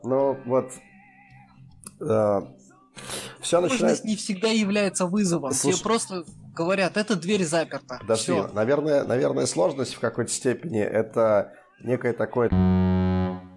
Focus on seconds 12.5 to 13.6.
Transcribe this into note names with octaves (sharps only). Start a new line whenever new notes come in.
F#2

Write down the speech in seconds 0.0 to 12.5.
ну вот... Э, все начинает... Сложность не всегда является вызовом. Слушай... Тебе просто говорят, эта дверь заперта. Подожди, наверное, наверное, сложность в какой-то степени это некое такое